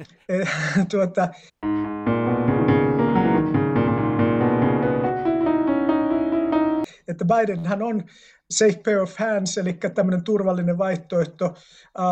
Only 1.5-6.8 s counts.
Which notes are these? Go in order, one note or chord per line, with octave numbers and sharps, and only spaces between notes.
G#2
G#2
A#2
B2
C#3
D#3
C#3
A#3
G#3
F#3
E3
D#3
C#3
A#2
A#2
G#2
A#2
B2
C#3
B3
F#4
E4
E4
D#4
C#4
D#4
E4
E4
D#4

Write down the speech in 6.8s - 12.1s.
että Bidenhan on safe pair of hands, eli tämmöinen turvallinen vaihtoehto.